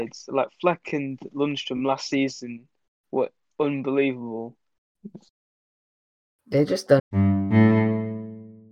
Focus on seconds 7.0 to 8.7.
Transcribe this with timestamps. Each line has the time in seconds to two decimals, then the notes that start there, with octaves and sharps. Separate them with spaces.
7.13 G2
7.51 A2